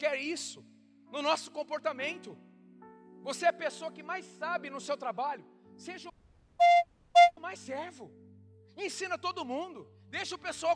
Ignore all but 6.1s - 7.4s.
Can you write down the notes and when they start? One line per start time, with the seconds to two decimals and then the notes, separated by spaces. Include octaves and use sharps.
6.60 F5
7.15 F5